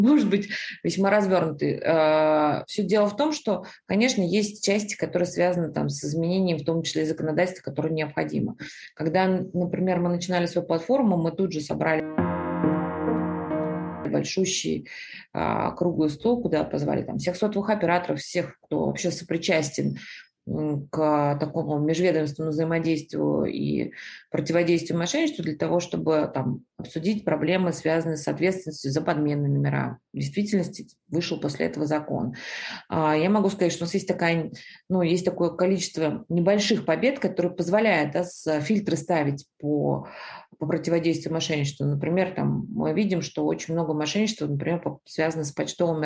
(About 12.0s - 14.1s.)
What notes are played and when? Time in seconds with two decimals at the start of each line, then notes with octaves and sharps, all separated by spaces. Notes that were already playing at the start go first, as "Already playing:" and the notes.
Already playing: D#3 D#4
12.18 F2
12.64 D#3
13.07 A#3
13.50 D#4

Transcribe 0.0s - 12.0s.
может быть весьма развернутый. А, Все дело в том, что, конечно, есть части, которые связаны там, с изменением, в том числе и законодательства, которое необходимо. Когда, например, мы начинали свою платформу, мы тут же собрали